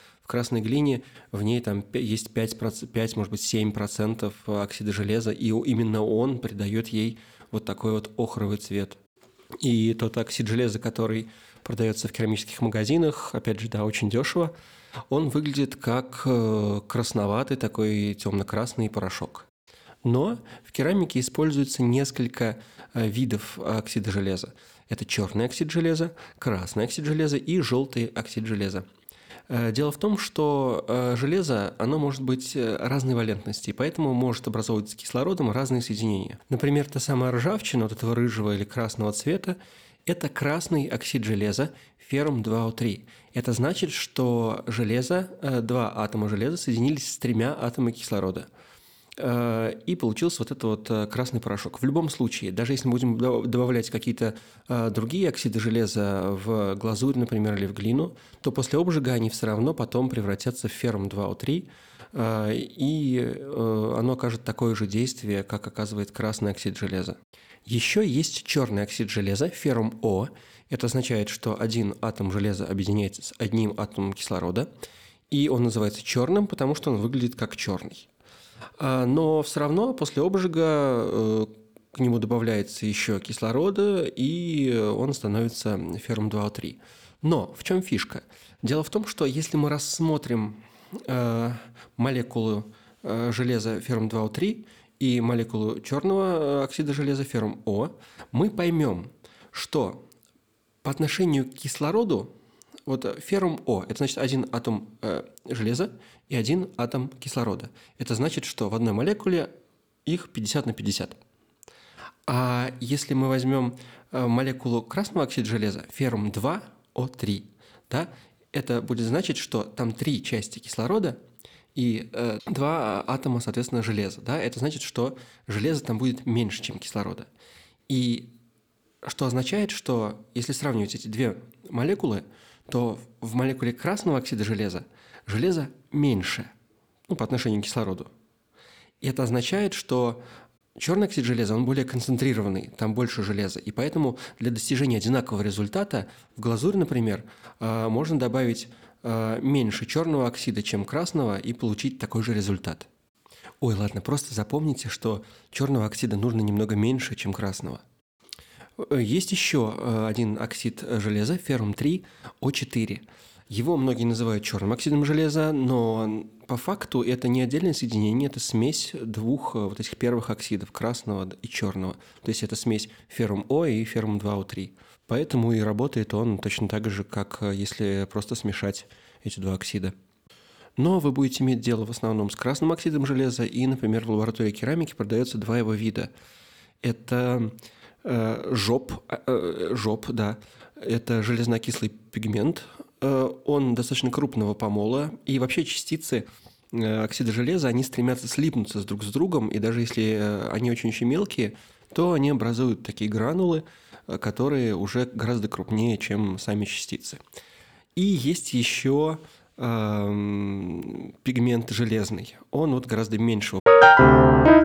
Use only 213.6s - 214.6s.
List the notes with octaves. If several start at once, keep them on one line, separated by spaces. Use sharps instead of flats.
A#4 C#5 D#6
G5 A#5 F6 G6
D2 C3 B5
D#4 E4 D#5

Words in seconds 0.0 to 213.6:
В красной глине в ней там есть 5, 5 может быть, 7% оксида железа, и именно он придает ей вот такой вот охровый цвет. И тот оксид железа, который продается в керамических магазинах, опять же, да, очень дешево, он выглядит как э, красноватый такой темно-красный порошок. Но в керамике используется несколько э, видов оксида железа. Это черный оксид железа, красный оксид железа и желтый оксид железа. Э, дело в том, что э, железо, оно может быть э, разной валентности, поэтому может образовывать с кислородом разные соединения. Например, та самая ржавчина вот этого рыжего или красного цвета, это красный оксид железа, феррум 2О3. Это значит, что железо, два атома железа соединились с тремя атомами кислорода– Э, и получился вот этот вот э, красный порошок. В любом случае, даже если мы будем добавлять какие-то э, другие оксиды железа в глазурь, например, или в глину, то после обжига они все равно потом превратятся в феррум 2О3, и оно окажет такое же действие, как оказывает красный оксид железа. Еще есть черный оксид железа, феррум О. Это означает, что один атом железа объединяется с одним атомом кислорода, и он называется черным, потому что он выглядит как черный. А, но все равно после обжига э, к нему добавляется еще кислорода, и он становится феррум 2О3. Но в чем фишка? Дело в том, что если мы рассмотрим э, молекулу э, железа феррум 2О3 и молекулу черного оксида железа феррум О, мы поймем, что по отношению к кислороду вот э, феррум О– это значит один атом э, железа и один атом кислорода. Это значит, что в одной молекуле их 50 на 50. А если мы возьмем э, молекулу красного оксида железа, феррум 2 О3, да, это будет значить, что там три части кислорода и э, два атома, соответственно, железа. Да? Это значит, что железа там будет меньше, чем кислорода. И что означает, что если сравнивать эти две молекулы, то в молекуле красного оксида железа железо меньше ну, по отношению к кислороду. И это означает, что черный оксид железа, он более концентрированный, там больше железа. И поэтому для достижения одинакового результата в глазурь, например, э, можно добавить э, меньше черного оксида, чем красного, и получить такой же результат. Ой, ладно, просто запомните, что черного оксида нужно немного меньше, чем красного. Есть еще один оксид железа, феррум-3, О4. Его многие называют черным оксидом железа, но по факту это не отдельное соединение, это смесь двух вот этих первых оксидов, красного и черного. То есть это смесь феррум О и феррум 2О3. Поэтому и работает он точно так же, как если просто смешать эти два оксида. Но вы будете иметь дело в основном с красным оксидом железа, и, например, в лаборатории керамики продается два его вида. Это э, жоп, э, жоп, да, это железнокислый пигмент, э, он достаточно крупного помола, и вообще частицы э, оксида железа, они стремятся слипнуться с друг с другом, и даже если э, они очень-очень мелкие, то они образуют такие гранулы, э, которые уже гораздо крупнее, чем сами частицы. И есть еще пигмент железный. Он вот гораздо меньшего